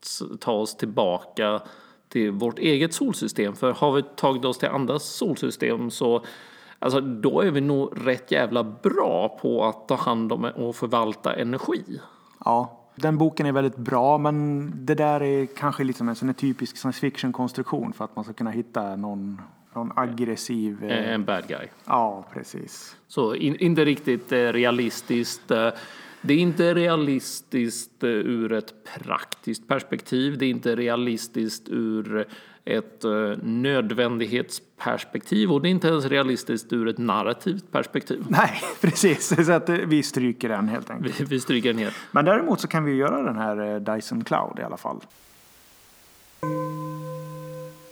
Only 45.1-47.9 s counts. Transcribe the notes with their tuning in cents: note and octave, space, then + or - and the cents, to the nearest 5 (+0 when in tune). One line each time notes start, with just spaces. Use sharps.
D#3 -15 C5 -40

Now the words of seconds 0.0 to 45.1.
ta oss tillbaka till vårt eget solsystem. För har vi tagit oss till andra solsystem så alltså, då är vi nog rätt jävla bra på att ta hand om och förvalta energi. Ja, den boken är väldigt bra men det där är kanske liksom en här typisk science fiction konstruktion för att man ska kunna hitta någon, någon aggressiv... eh, En bad guy. Ja, precis. Så in, inte riktigt eh, realistiskt. Det är inte realistiskt eh, ur ett praktiskt perspektiv. Det är inte realistiskt ur ett eh, nödvändighetsperspektiv och det är inte ens realistiskt ur ett narrativt perspektiv. Nej, precis. Så att eh, vi stryker den helt enkelt. Vi, vi stryker den helt. Men däremot så kan vi göra den här Dyson Cloud i alla fall.